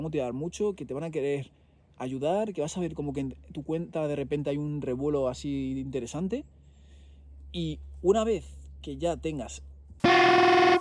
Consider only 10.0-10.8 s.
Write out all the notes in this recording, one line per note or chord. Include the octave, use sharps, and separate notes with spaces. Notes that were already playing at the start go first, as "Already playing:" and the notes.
F4 F#4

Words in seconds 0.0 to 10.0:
motivar mucho, que te van a querer ayudar, que vas a ver como que en tu cuenta de repente hay un revuelo así interesante. Y una vez que ya tengas